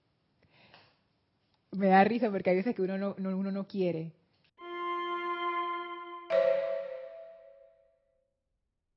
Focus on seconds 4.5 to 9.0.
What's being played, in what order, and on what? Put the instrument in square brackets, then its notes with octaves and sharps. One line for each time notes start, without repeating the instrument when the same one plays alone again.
[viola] F4 C6
[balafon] C5 C#5 E5